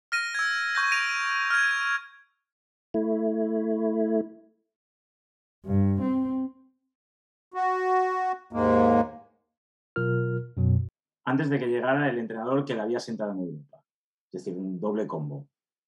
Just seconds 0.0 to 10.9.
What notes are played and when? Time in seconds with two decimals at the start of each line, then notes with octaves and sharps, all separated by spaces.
0.12 F6 A#6 D#7
0.35 E6 G#6
0.75 C#6 G6 A#6
0.91 A#6 D7 D#7 F7
1.50 F6 G#6
2.94 A3 E4
5.66 G2
6.01 C4
7.54 F#4
8.53 D#2 G#2 G#3 A#3
9.96 B2 F#3 F4 A#4 F6
10.57 F#2 B2 F#3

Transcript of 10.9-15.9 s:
antes de que llegara el entrenador que le había sentado en Europa. Es decir, un doble combo.